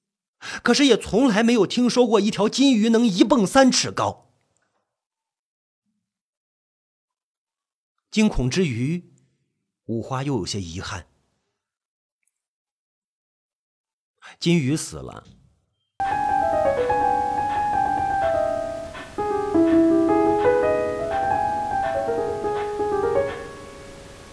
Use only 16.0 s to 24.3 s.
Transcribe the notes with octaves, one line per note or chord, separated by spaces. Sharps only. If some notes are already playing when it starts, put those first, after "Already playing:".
Already playing: G5
G#5
G5
E5
D#5
C#5
B4
G#5
G5
G#5
G#5
G5
G5
G5
G5
E5
D#5
G#4
G4
E4
E4
G4
G#4
G#4
B4
D#5
E5
G5
G5
G#5
G5
G5
E5
C#5
A#4
G#4
A#4
G#4
G#4
G4
A#4
C#5